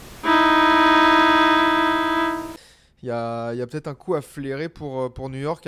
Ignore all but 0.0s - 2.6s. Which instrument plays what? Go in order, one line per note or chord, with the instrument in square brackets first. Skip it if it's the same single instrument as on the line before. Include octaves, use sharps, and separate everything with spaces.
[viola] D#4 E4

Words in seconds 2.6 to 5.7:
Il y a, peut-être un coup à flairer pour, pour New York.